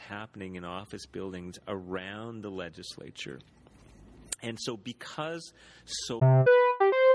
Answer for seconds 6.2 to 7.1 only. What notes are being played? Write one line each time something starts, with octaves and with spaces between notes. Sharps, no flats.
C3
B4
G4
C5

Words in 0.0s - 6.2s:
happening in office buildings around the legislature. And so, because so